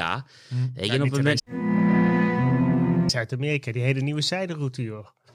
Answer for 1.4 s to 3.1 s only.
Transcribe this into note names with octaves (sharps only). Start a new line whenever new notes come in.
A#2 F3 G#3 B3
E2 C3 F3